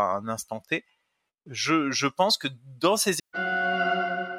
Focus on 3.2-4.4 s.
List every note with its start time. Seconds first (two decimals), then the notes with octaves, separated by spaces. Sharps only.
3.34 F#3 F5 F#6